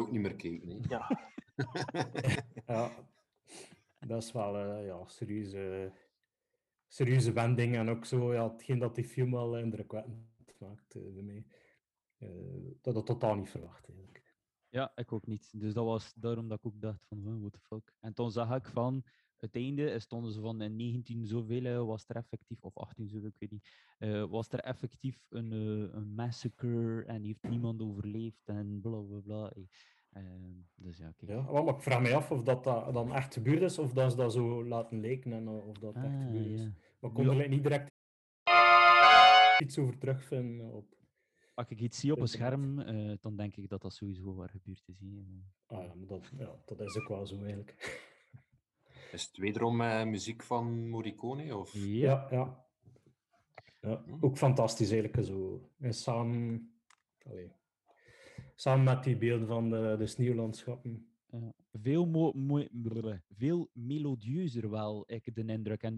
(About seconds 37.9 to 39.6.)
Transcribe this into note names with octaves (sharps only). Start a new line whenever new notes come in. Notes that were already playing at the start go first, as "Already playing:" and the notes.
F4 A4 D5 F5 C6 D#6
A4 C#5 F#5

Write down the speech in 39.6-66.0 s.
iets over terugvinden op. Als ik iets zie op een scherm, eh, dan denk ik dat dat sowieso waar gebeurd is. hè. Ah ja, maar dat, ja, dat is ook wel zo eigenlijk. Is het wederom eh, muziek van Morricone? Of? Ja. Ja, ja. ja ook fantastisch eigenlijk. Zo. En samen, allee, samen met die beelden van de, de sneeuwlandschappen. Ja. Veel, mo mo- brrr, veel melodieuzer wel, ik de indruk. En